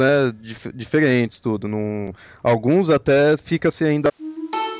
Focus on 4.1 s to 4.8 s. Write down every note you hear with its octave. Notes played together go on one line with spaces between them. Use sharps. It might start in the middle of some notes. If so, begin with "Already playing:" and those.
D#4
E4
F#4 A4